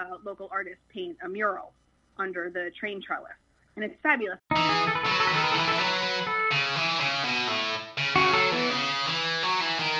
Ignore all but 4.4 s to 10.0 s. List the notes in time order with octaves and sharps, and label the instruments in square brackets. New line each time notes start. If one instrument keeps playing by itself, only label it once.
[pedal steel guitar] D#4
[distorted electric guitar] E3
[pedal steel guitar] G#4
A4
B4
[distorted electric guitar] F#3 [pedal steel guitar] A4
[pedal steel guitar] B4
A4
[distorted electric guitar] D#3 [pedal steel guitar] B4
[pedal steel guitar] A4
B4
[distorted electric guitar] E3 [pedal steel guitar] A4
[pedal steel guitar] B4
[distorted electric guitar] E3 [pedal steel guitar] A4
[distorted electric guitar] F#3 [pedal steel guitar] B4
[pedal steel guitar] B4
A4
[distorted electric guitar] C#3
E3
C#3
B2
A2
C#3
[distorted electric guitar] C#3 [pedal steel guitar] F#4
[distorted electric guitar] F#3 [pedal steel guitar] A4
[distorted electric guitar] E3 [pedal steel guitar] B3
[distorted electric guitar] C#3
E3
F#3
E3
D#3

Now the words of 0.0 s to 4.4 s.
local artist paint a mural under the train trellis, and it's fabulous.